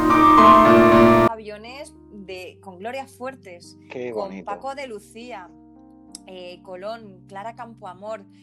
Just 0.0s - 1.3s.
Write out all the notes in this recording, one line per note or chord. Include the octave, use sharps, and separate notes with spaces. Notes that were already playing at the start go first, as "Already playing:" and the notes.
Already playing: A#2 D#4 C6
D#4 D6
A3 C6
A#2
A#2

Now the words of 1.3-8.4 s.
aviones de, con Gloria Fuertes, con Paco de Lucía, eh, Colón, Clara Campoamor,